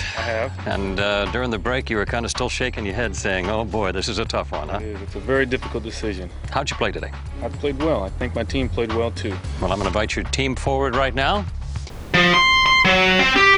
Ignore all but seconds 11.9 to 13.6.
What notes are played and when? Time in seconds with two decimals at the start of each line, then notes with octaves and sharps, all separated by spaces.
12.14 F3
12.34 C6
12.66 C6
12.85 F#3
13.19 C4
13.36 G4